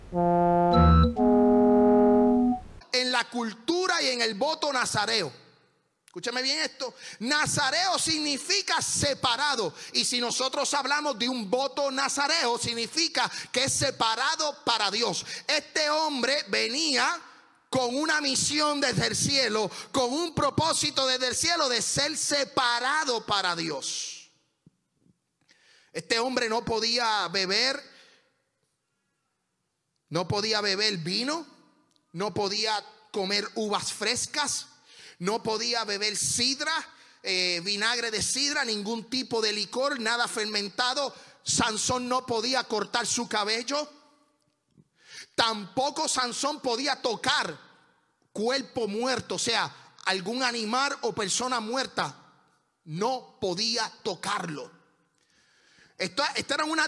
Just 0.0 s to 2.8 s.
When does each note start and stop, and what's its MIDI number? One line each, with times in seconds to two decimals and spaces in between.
0.14 0.92 53
0.73 1.03 39
0.73 1.03 52
0.73 1.03 88
1.18 2.53 56
1.18 2.51 59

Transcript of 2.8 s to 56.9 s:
en la cultura y en el voto nazareo. Escúchame bien esto. Nazareo significa separado. Y si nosotros hablamos de un voto nazareo, significa que es separado para Dios. Este hombre venía con una misión desde el cielo, con un propósito desde el cielo de ser separado para Dios. Este hombre no podía beber, no podía beber vino, no podía comer uvas frescas no podía beber sidra, eh, vinagre de sidra, ningún tipo de licor, nada fermentado. Sansón no podía cortar su cabello. Tampoco Sansón podía tocar cuerpo muerto, o sea, algún animal o persona muerta. No podía tocarlo. Esta, esta era una